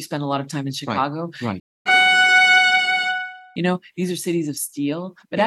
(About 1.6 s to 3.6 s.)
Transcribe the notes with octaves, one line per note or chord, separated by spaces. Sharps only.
F#5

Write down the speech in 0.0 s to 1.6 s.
spend a lot of time in Chicago. right.